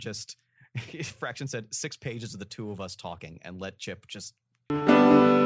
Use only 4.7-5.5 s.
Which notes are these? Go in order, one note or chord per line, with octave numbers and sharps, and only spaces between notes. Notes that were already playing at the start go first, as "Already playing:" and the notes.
Already playing: D3
G3 B3 D4
D3